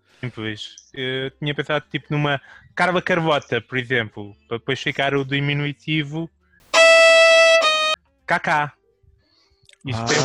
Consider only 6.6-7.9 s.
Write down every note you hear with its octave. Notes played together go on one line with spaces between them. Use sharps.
E5
D#5